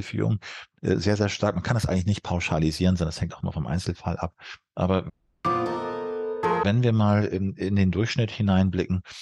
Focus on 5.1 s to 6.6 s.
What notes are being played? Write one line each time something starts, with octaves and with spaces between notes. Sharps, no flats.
A#2 A3 B3 F4 C5 D6
A4 A#4 D#5
F3 G#3 A3 G#4 A#4 A5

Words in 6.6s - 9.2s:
wenn wir mal in, in den Durchschnitt hineinblicken,